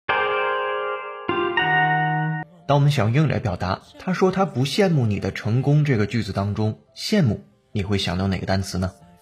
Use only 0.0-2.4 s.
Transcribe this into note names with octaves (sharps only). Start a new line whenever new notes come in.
G#4 A#4 C5 D5 G5
F4 G4
D#3 F#5 A#5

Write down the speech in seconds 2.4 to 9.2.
当我们想用英语来表达“他说他不羡慕你的成功”这个句子当中，羡慕你会想到哪个单词呢？